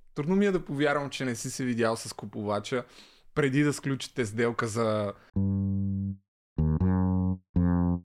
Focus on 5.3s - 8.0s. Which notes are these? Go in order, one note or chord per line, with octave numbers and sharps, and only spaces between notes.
G2
D#2
F#2
F2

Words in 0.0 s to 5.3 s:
Трудно ми е да повярвам, че не си се видял с купувача преди да сключите сделка за